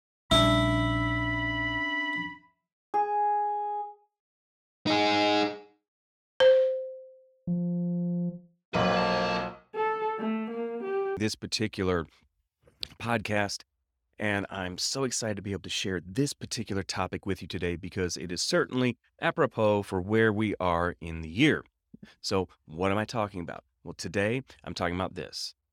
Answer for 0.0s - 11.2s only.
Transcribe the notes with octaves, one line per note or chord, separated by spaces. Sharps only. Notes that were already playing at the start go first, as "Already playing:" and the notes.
A#1 G3 C#4 D4 E4 B5
G#4
D#4 G#4
C5
F3
B1 F2 A#3 B4
C2 A5
A4
A3
A#3
G4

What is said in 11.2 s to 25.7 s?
this particular podcast. And I'm so excited to be able to share this particular topic with you today because it is certainly apropos for where we are in the year. So, what am I talking about? Well, today I'm talking about this.